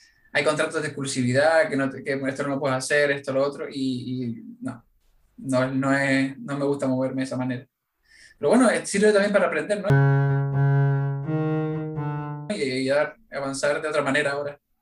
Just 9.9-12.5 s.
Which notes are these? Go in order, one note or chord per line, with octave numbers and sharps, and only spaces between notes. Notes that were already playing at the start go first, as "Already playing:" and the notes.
Already playing: C#3
C#3
D#3
D3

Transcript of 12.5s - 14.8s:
Y, avanzar de otra manera ahora.